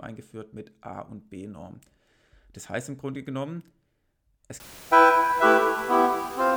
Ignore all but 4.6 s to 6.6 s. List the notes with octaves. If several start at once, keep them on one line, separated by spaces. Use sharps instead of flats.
E4 B4 E5 G5
A3 E4 G4 B4 E5
B3 E4 G4
C4 F4 C5 F5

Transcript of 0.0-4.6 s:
eingeführt mit A- und B-Norm. Das heißt im Grunde genommen, es